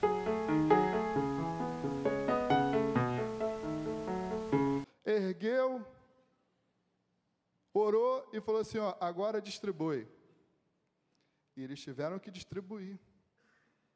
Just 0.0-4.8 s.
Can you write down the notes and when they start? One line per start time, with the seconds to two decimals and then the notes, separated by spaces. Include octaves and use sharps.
0.03 F#3 G#4
0.26 A3
0.48 D#3
0.70 F#3 G#4
0.93 A3
1.16 C#3
1.38 E3
1.60 B3
1.84 C#3
2.05 G#3 C#5
2.28 B3 D#5
2.50 C#3 F#5
2.73 A3
2.95 B2
3.18 A3
3.40 A3 E5
3.63 D#3
3.86 A3
4.07 F#3
4.31 A3
4.52 C#3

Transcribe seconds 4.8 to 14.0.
ergueu, orou e falou assim: ó, agora distribui. Eles tiveram que distribuir